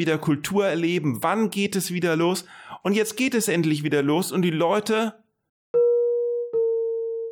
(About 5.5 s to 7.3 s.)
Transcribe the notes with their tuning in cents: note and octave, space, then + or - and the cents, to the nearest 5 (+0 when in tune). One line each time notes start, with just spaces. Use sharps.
A#4 +40
A#4 -40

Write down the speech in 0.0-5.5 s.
wieder Kultur erleben? Wann geht es wieder los? Und jetzt geht es endlich wieder los und die Leute